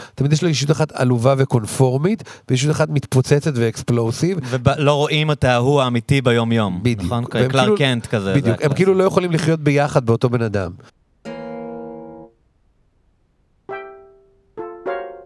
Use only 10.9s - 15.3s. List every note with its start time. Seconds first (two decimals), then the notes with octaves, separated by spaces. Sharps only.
11.25 D#2 E3 A#3 F5
13.69 G4 E5 G5
14.58 F4 A4
14.86 F#4 G4 A#4 C5 C#5 F5